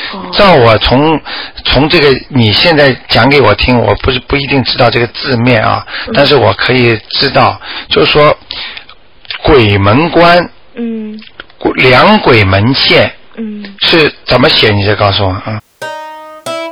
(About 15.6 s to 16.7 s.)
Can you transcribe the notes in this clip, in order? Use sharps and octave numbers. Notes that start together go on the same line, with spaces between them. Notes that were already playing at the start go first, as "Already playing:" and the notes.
D#4
E4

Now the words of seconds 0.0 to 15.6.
照我从从这个你现在讲给我听，我不是不一定知道这个字面啊，但是我可以知道，就是说鬼门关，嗯，两鬼门线，嗯，是怎么写？你再告诉我啊。